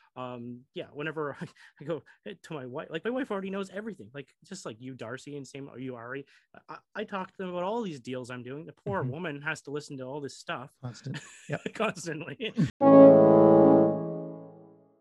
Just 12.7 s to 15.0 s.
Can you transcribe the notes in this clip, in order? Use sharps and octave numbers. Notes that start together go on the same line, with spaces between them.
A2 E3 G#3 C#4
C#4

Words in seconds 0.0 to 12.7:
um yeah whenever I, I, go to my wife like my wife already knows everything like just like you darcy and same you ari I, I talk to them about all these deals i'm doing the poor mm-hmm. woman has to listen to all this stuff Constant. yep. constantly